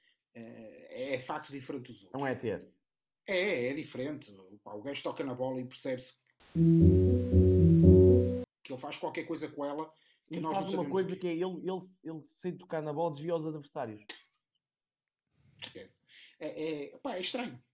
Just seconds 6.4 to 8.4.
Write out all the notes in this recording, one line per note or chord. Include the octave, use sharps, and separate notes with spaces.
E3
F#2
B3
F#2
E3
F#2
B3